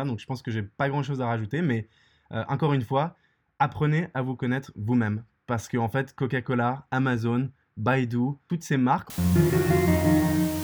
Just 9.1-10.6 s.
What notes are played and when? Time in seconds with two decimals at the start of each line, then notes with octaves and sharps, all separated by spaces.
9.18 F2
9.36 D#3 F4
9.53 D#3 F#4
9.70 F2 F4
9.87 F2 D#4
10.04 D#3 D#4
10.22 F2 D#4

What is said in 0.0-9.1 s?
Donc je pense que j'ai pas grand chose à rajouter. Mais euh, encore une fois, apprenez à vous connaître vous-même parce que en fait Coca-Cola, Amazon, Baidu, toutes ces marques